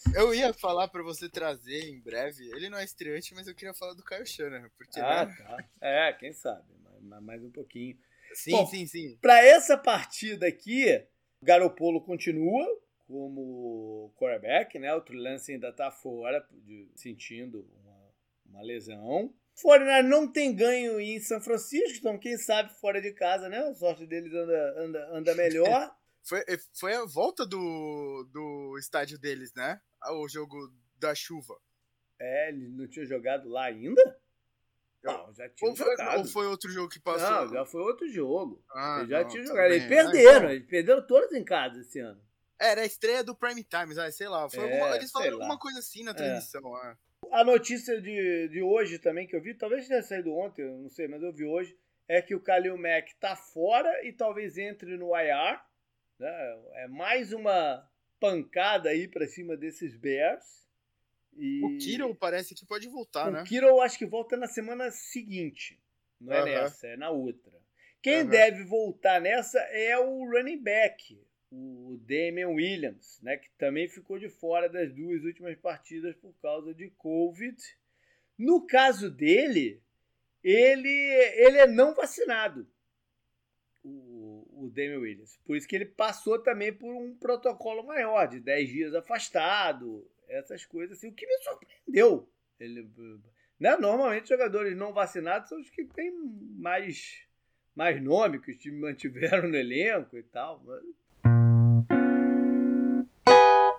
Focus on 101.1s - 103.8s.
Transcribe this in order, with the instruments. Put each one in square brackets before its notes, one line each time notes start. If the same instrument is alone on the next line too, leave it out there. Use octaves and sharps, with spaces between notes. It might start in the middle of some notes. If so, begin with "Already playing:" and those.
[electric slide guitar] A#2
B3 C#4 F4
[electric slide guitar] G4 F#5 [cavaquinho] B4 D#5 G#5